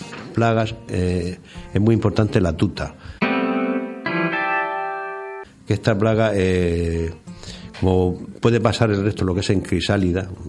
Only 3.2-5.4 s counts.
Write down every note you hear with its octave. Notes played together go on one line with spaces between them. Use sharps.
G3 A3 B3 C4
E3 F3 G3 E4
G4 D5 E5 G5 A5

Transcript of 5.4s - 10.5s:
que esta plaga, eh, como puede pasar el resto lo que es en crisálida,